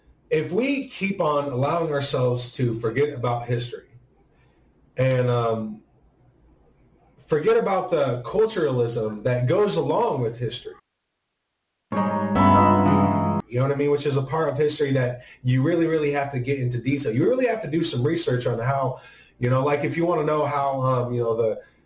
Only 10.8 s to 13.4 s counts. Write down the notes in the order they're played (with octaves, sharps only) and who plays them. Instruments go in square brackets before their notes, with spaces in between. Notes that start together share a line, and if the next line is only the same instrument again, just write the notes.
[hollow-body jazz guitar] G#2 G3 G#3 [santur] D#4 C#5
[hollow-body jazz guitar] C#2 C#3 [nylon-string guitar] G2 B3 [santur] E5 A#5 B5
[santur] F4 D#5 E5
[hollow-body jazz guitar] C#3 E3 G#3 [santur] D#6